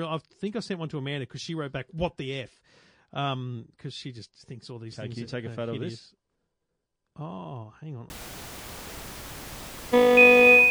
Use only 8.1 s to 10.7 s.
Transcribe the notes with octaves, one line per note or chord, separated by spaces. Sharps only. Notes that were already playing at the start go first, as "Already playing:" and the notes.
B3
D#7